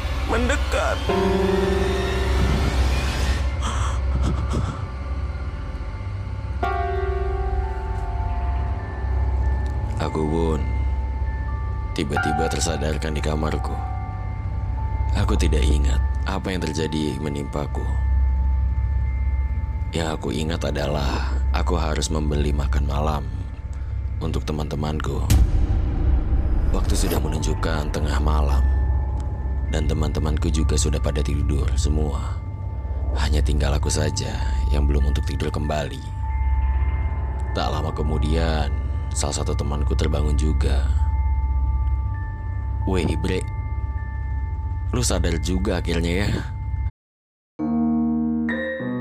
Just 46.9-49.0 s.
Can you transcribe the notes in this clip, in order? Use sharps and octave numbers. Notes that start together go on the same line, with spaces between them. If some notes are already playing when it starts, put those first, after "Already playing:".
D#2 A#3
C5 A6 A#6
B2 G3